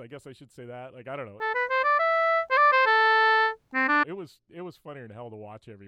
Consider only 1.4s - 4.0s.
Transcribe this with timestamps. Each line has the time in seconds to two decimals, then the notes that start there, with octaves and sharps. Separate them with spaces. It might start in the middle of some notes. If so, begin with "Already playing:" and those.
1.41 A4
1.55 B4
1.70 C5
1.84 D5
1.99 E5
2.51 C5
2.57 D5
2.72 C5
2.86 A4
3.74 C4
3.88 D4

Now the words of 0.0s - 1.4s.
I guess I should say that. Like I don't know.